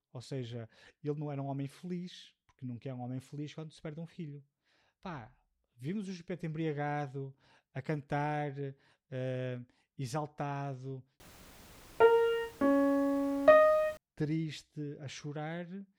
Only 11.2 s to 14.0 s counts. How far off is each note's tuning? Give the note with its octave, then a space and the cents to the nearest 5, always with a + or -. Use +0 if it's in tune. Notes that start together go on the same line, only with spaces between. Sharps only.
A#4 -15
C#4 +10
D#5 -10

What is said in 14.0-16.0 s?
triste, a chorar,